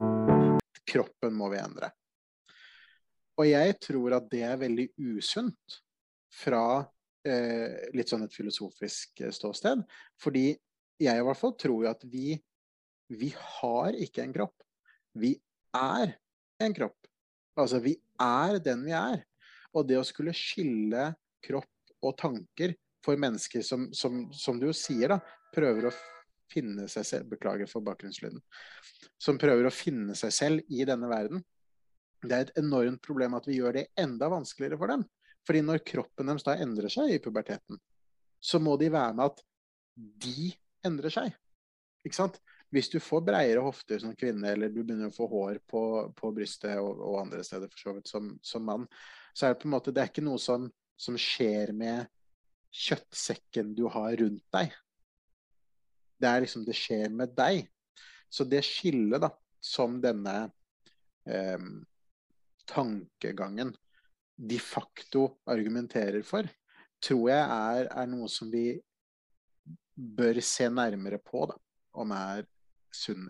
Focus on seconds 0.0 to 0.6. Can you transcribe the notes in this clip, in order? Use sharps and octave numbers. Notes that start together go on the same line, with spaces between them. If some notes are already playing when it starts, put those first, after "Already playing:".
Already playing: A2 A3 F#4
D3 F#3 A3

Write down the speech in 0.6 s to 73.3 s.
Kroppen må vi endre. Og jeg tror at det er veldig usunt fra eh, litt sånn et filosofisk eh, ståsted. Fordi jeg i hvert fall tror jo at vi, vi har ikke en kropp. Vi er en kropp. Altså vi er den vi er. Og det å skulle skille kropp og tanker for mennesker som, som, som du jo sier, da, prøver å finne seg selv Beklager for bakgrunnslyden. Som prøver å finne seg selv i denne verden. Det er et enormt problem at vi gjør det enda vanskeligere for dem. Fordi når kroppen deres da endrer seg i puberteten, så må de være med at de endrer seg. Ikke sant? Hvis du får breiere hofter som kvinne, eller du begynner å få hår på, på brystet og, og, andre steder for så vidt som, som, mann, så er det på en måte det er ikke noe som, som skjer med kjøttsekken du har rundt deg. Det er liksom det skjer med deg. Så det skillet da, som denne eh, tankegangen de facto argumenterer for, tror jeg er, er, noe som vi bør se nærmere på, da, om er sunn